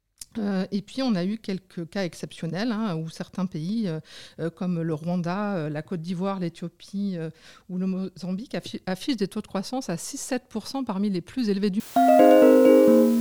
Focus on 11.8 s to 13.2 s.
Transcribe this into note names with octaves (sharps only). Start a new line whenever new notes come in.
C4 F5
D#5
D#4 G#4 C5
C5
C4 A#4
D#4 G#4 C5
A#3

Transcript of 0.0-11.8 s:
Euh, et puis on a eu quelques cas exceptionnels hein, où certains pays, euh, euh, comme le Rwanda, la Côte d'Ivoire, l'Éthiopie ou le Mozambique, affichent des taux de croissance à 6-7% parmi les plus élevés du